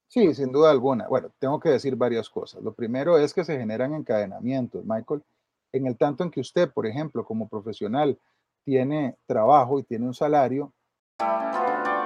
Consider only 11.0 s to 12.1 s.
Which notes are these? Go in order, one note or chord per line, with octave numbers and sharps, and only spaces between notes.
G3 A3 E4 G4
C#4
F3 B3 F4 F#4
D3
D5 G5 C#6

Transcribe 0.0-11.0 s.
Sí, sin duda alguna. Bueno, tengo que decir varias cosas. Lo primero es que se generan encadenamientos, Michael, en el tanto en que usted, por ejemplo, como profesional, tiene trabajo y tiene un salario,